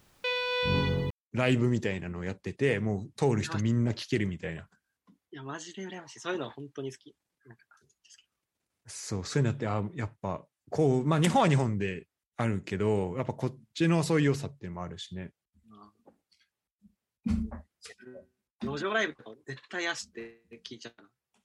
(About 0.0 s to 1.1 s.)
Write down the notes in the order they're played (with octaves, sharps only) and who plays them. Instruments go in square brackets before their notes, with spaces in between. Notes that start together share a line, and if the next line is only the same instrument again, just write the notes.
[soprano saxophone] B4
[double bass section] F#1 F2 C#3